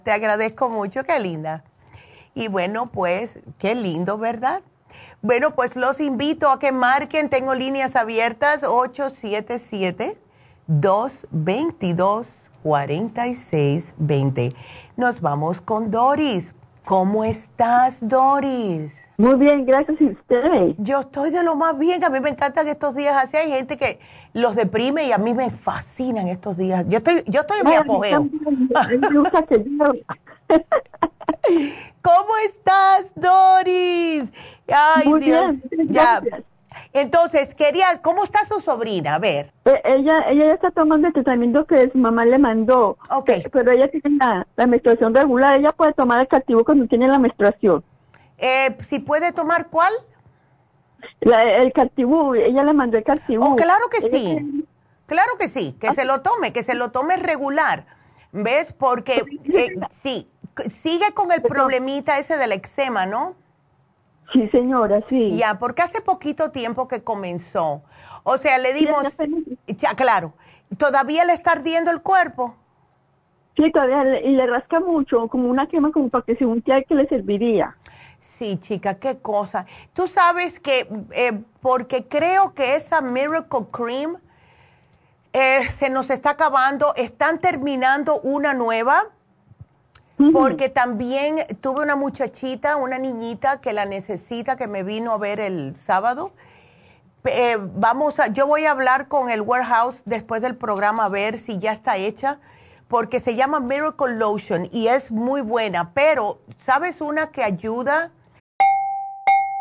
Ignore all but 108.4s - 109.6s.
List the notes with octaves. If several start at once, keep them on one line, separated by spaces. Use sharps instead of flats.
G5
G5